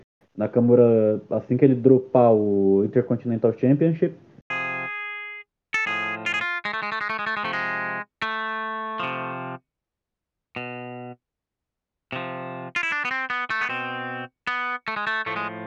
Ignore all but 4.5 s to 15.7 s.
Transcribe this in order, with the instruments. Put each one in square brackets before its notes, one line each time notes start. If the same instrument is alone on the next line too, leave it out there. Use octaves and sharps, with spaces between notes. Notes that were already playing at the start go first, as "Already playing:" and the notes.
Already playing: [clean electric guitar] C3 F3 G#4
A4
A2 F3 G#4
F4
G#4
F4
G#3
A3
G#3
A3
G#3
A3
G#3
A3
G#3
C3 F3 A3
G#3
A3
C3 F3
B2
C3 F3
F4
E4
D4
B3
C4
B3
A3
B3
B2 C4
B3
A3
G#3
A3
A2 F3 A3
G#3